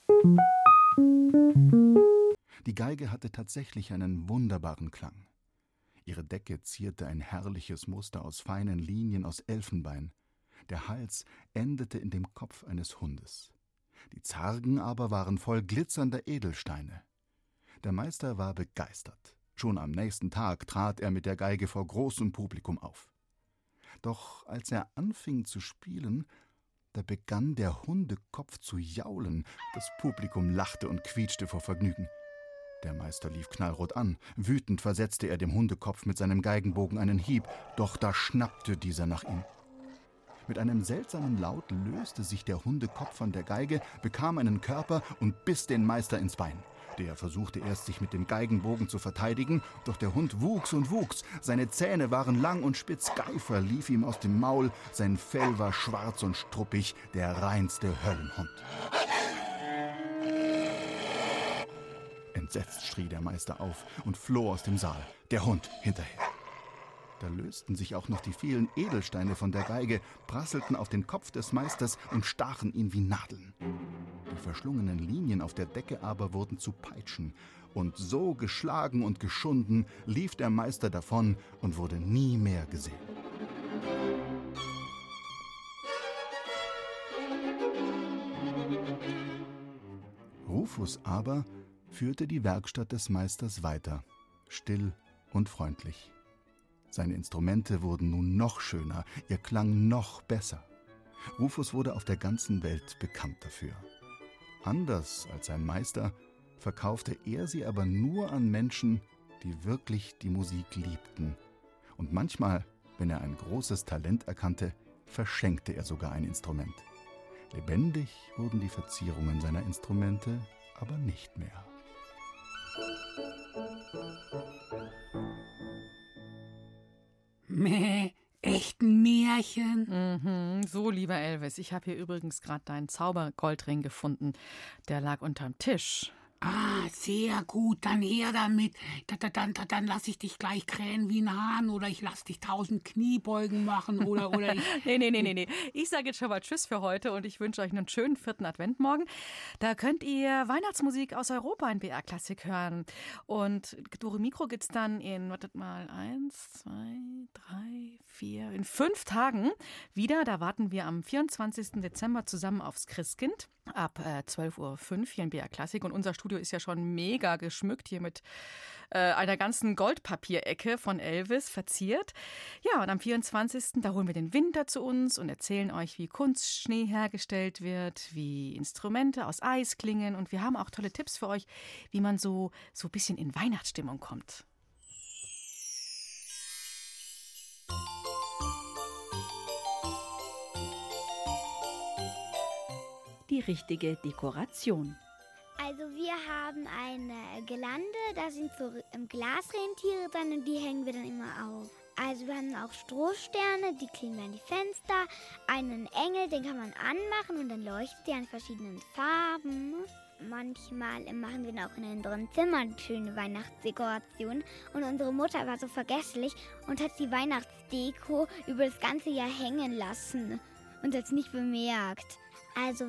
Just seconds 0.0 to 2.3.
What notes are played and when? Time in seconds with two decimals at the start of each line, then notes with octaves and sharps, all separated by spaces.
0.09 G#4
0.24 F3
0.38 F#5
0.66 D#6
0.98 C#4
1.34 D4
1.55 C#3
1.73 A#3
1.96 G#4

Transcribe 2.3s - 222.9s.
Die Geige hatte tatsächlich einen wunderbaren Klang. Ihre Decke zierte ein herrliches Muster aus feinen Linien aus Elfenbein. Der Hals endete in dem Kopf eines Hundes. Die Zargen aber waren voll glitzernder Edelsteine. Der Meister war begeistert. Schon am nächsten Tag trat er mit der Geige vor großem Publikum auf. Doch als er anfing zu spielen, da begann der Hundekopf zu jaulen, das Publikum lachte und quietschte vor Vergnügen. Der Meister lief knallrot an. Wütend versetzte er dem Hundekopf mit seinem Geigenbogen einen Hieb, doch da schnappte dieser nach ihm. Mit einem seltsamen Laut löste sich der Hundekopf von der Geige, bekam einen Körper und biss den Meister ins Bein. Der versuchte erst, sich mit dem Geigenbogen zu verteidigen, doch der Hund wuchs und wuchs. Seine Zähne waren lang und spitz, Geifer lief ihm aus dem Maul, sein Fell war schwarz und struppig, der reinste Höllenhund. Entsetzt schrie der Meister auf und floh aus dem Saal, der Hund hinterher. Da lösten sich auch noch die vielen Edelsteine von der Geige, prasselten auf den Kopf des Meisters und stachen ihn wie Nadeln. Die verschlungenen Linien auf der Decke aber wurden zu Peitschen, und so geschlagen und geschunden lief der Meister davon und wurde nie mehr gesehen. Rufus aber führte die Werkstatt des Meisters weiter, still und freundlich. Seine Instrumente wurden nun noch schöner, ihr Klang noch besser. Rufus wurde auf der ganzen Welt bekannt dafür. Anders als sein Meister verkaufte er sie aber nur an Menschen, die wirklich die Musik liebten. Und manchmal, wenn er ein großes Talent erkannte, verschenkte er sogar ein Instrument. Lebendig wurden die Verzierungen seiner Instrumente aber nicht mehr. Mäh, echt ein Märchen? Mhm, so, lieber Elvis, ich habe hier übrigens gerade deinen Zaubergoldring gefunden. Der lag unterm Tisch. Ah, sehr gut, dann her damit. Da, da, dann, da, dann lass ich dich gleich krähen wie ein Hahn oder ich lass dich tausend Kniebeugen machen oder, oder ich. nee, nee, nee, nee, nee. Ich sage jetzt schon mal Tschüss für heute und ich wünsche euch einen schönen vierten Adventmorgen. Da könnt ihr Weihnachtsmusik aus Europa in BR Klassik hören. Und Dore Mikro gibt's dann in, wartet mal, eins, zwei, drei, vier, in fünf Tagen wieder. Da warten wir am 24. Dezember zusammen aufs Christkind ab äh, 12.05 Uhr hier in BR Klassik. Und unser Studio ist ja schon mega geschmückt hier mit äh, einer ganzen Goldpapierecke von Elvis verziert. Ja, und am 24. da holen wir den Winter zu uns und erzählen euch, wie Kunstschnee hergestellt wird, wie Instrumente aus Eis klingen. Und wir haben auch tolle Tipps für euch, wie man so, so ein bisschen in Weihnachtsstimmung kommt. die richtige Dekoration. Also wir haben eine Gelande, da sind so Glasrentiere dran und die hängen wir dann immer auf. Also wir haben auch Strohsterne, die kleben an die Fenster, einen Engel, den kann man anmachen und dann leuchtet der in verschiedenen Farben. Manchmal machen wir auch in unseren Zimmern schöne Weihnachtsdekorationen. Und unsere Mutter war so vergesslich und hat die Weihnachtsdeko über das ganze Jahr hängen lassen und hat es nicht bemerkt. Also